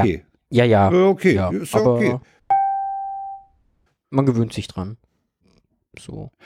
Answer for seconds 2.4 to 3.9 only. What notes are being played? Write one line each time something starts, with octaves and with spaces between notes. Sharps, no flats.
G5